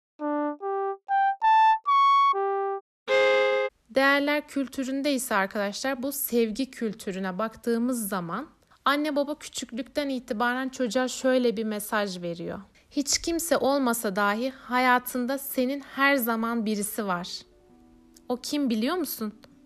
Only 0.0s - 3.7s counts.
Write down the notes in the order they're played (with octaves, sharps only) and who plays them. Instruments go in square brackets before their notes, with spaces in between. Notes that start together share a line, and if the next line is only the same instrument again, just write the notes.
[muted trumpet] D4
G4
G5
A5
C#6
G4
[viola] G#4 C5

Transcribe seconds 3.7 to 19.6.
Değerler kültüründe ise arkadaşlar bu sevgi kültürüne baktığımız zaman anne baba küçüklükten itibaren çocuğa şöyle bir mesaj veriyor. Hiç kimse olmasa dahi hayatında senin her zaman birisi var. O kim biliyor musun?